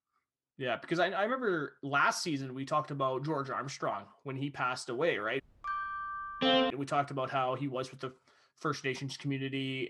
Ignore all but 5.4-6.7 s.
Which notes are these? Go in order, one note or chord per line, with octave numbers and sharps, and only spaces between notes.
D6 G6
C4 A4 F5